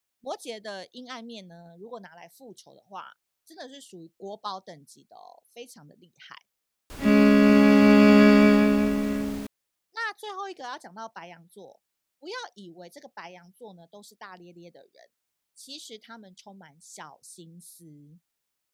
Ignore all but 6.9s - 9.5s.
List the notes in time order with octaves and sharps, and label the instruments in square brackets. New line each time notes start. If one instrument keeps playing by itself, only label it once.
[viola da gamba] G#3 C#4